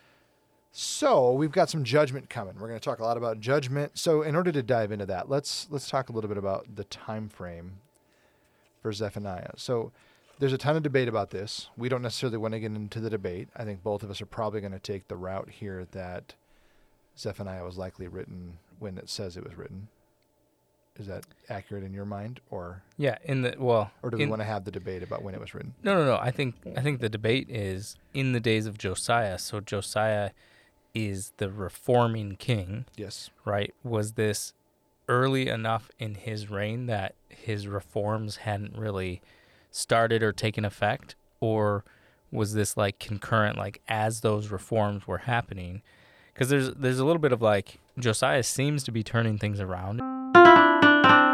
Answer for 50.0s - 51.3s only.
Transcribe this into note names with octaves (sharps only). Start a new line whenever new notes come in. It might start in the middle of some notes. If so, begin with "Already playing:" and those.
Already playing: C4
F4
E4
D4
D4
C4
D4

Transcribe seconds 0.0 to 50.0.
So we've got some judgment coming. We're going to talk a lot about judgment. So in order to dive into that, let's let's talk a little bit about the time frame for Zephaniah. So there's a ton of debate about this. We don't necessarily want to get into the debate. I think both of us are probably going to take the route here that Zephaniah was likely written when it says it was written. Is that accurate in your mind, or Yeah, in the well, or do we in- want to have the debate about when it was written? No, no, no. I think I think the debate is in the days of Josiah. So Josiah is the reforming king, Yes. right? Was this early enough in his reign that his reforms hadn't really started or taken effect or was this like concurrent like as those reforms were happening? Cuz there's there's a little bit of like Josiah seems to be turning things around